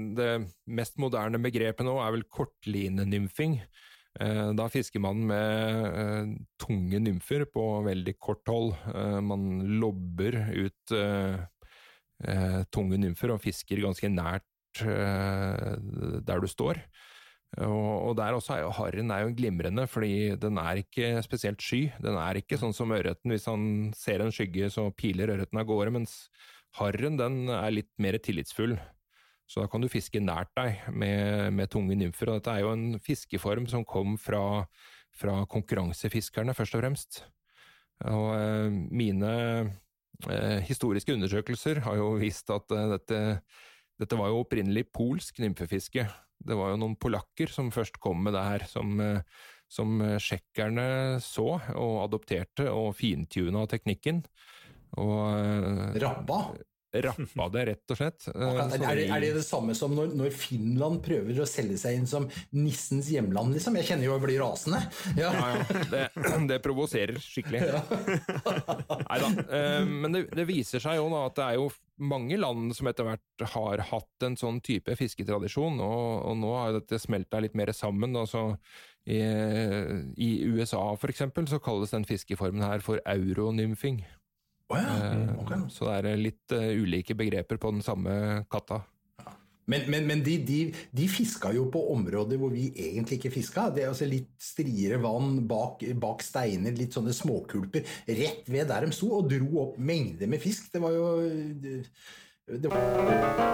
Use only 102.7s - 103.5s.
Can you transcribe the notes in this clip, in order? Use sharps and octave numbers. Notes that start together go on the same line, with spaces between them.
B2 G3
F#3 G3
A2 C#3 D5 G5
D4 G#4 C#5 E5
A#3 C4 C#4